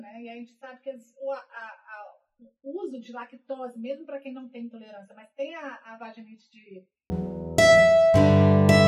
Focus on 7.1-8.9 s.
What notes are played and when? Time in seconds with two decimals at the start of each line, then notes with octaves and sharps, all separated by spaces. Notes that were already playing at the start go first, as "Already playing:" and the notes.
Already playing: E2 F#3
7.58 E5
8.14 G2 D3 G3
8.69 E5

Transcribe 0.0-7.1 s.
né? E a gente sabe que as- o, a- a- o uso de lactose, mesmo para quem não tem intolerância, mas tem a, a vaginite de